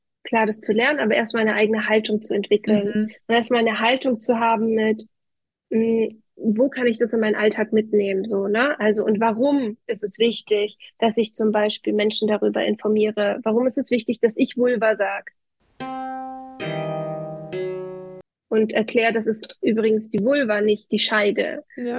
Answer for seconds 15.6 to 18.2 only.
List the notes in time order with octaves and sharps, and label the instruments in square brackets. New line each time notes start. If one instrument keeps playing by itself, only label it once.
[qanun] C4
D#3 E3 G3 D#5
F#3